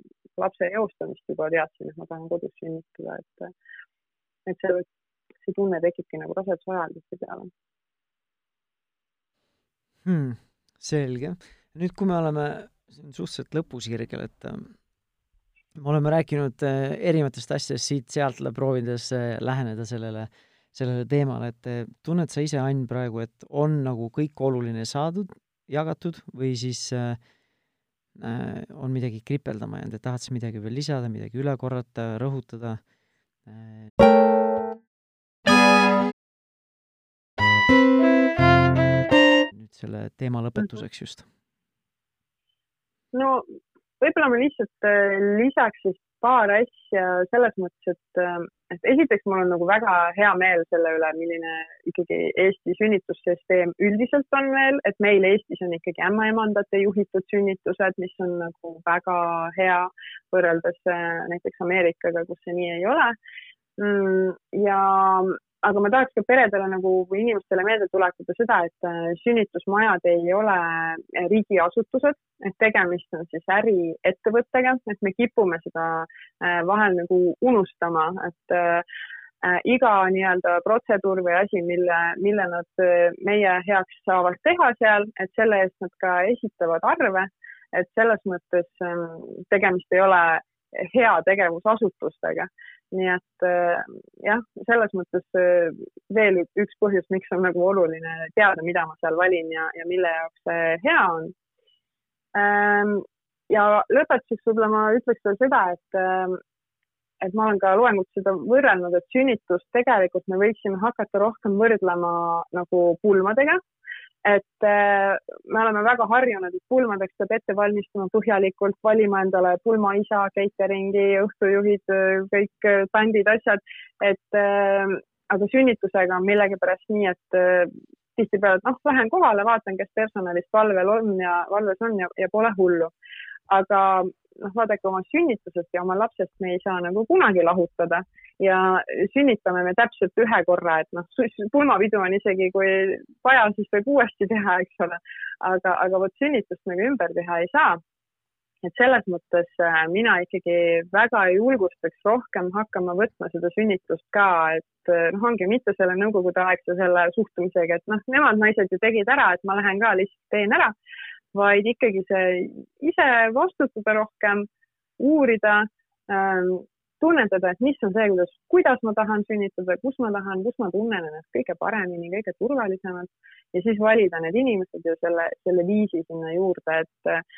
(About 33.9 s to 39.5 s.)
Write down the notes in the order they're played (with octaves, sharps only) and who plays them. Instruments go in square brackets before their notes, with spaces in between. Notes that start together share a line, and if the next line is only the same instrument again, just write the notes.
[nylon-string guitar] A3 A#4 G5 [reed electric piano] C#5
[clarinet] G3 [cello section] B3 G#4 [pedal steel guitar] D5 D#6 [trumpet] G#5
[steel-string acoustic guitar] G#2 [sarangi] B5
[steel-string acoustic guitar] C4 B4
[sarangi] E4
[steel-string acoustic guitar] F2 C3 [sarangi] F4
[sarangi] E4
[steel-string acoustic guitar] D4 C5 [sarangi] A#5